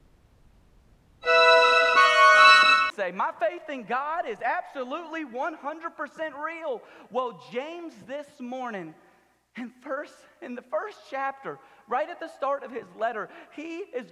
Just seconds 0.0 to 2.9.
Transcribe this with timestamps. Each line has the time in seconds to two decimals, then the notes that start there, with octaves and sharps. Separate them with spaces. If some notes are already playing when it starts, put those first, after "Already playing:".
1.26 B4 E5 E6
1.96 D#5 C#6 F#6
2.37 E6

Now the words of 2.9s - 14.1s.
say, My faith in God is absolutely 100% real. Well, James this morning, in, first, in the first chapter, right at the start of his letter, he is